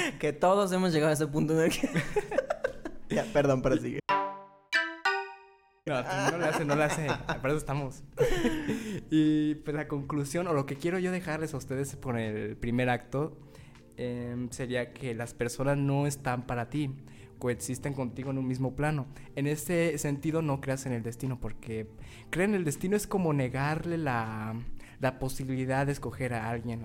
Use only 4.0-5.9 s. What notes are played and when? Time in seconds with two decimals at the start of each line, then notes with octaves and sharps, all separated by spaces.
4.09 D3 G3 B5
4.73 E4 B5 G6 A6 D7
5.05 G4 A#5 F#6 D#7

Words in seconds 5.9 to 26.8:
No, no le hace, no le hace. Para eso estamos. y pues la conclusión, o lo que quiero yo dejarles a ustedes por el primer acto, eh, sería que las personas no están para ti coexisten contigo en un mismo plano. En ese sentido no creas en el destino, porque creer en el destino es como negarle la, la posibilidad de escoger a alguien.